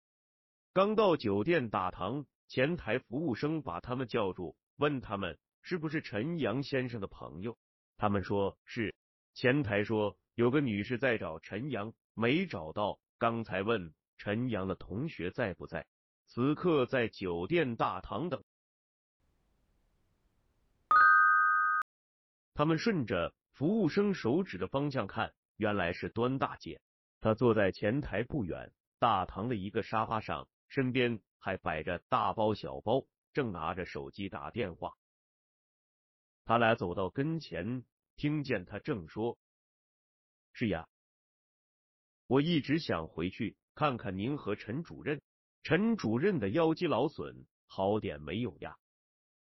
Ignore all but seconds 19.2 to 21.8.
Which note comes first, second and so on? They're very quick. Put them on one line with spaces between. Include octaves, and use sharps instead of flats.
D#6 F#6 G6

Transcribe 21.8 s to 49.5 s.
他们顺着服务生手指的方向看，原来是端大姐。她坐在前台不远大堂的一个沙发上，身边还摆着大包小包，正拿着手机打电话。他俩走到跟前，听见他正说：“是呀，我一直想回去看看您和陈主任。陈主任的腰肌劳损，好点没有呀？